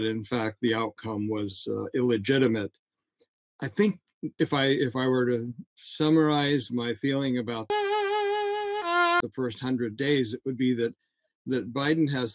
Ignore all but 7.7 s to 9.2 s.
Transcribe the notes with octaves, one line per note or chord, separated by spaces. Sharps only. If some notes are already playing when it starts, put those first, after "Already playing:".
Already playing: G#4
F4